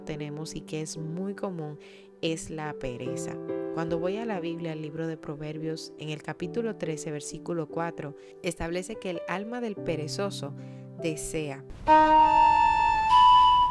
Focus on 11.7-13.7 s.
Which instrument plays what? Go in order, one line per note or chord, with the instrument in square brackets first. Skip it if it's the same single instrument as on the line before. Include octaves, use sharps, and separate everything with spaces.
[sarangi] D#4 [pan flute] A#5
[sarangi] A5
[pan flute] B5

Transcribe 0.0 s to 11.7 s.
tenemos y que es muy común es la pereza. Cuando voy a la Biblia, al libro de Proverbios, en el capítulo 13, versículo 4, establece que el alma del perezoso desea,